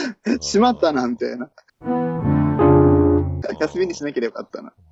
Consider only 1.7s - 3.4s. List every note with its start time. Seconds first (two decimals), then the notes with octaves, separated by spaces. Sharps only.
1.84 E3 B3
2.21 F2 D3 A3
2.59 F2 C#3 D4 F4 G#4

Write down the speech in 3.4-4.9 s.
休みにしなければよかったな。